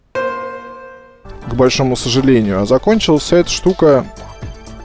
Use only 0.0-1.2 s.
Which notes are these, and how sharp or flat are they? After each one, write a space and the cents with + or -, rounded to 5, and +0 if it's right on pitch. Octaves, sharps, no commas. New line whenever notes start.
A#3 +30 C5 +0